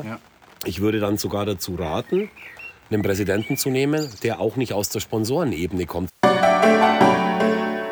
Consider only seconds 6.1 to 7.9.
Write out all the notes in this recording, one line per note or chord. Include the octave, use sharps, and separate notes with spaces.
F#3 D5 F#5
E5 G5
A3 E5 G5
F#5 A5
F#3 G5 B5
A3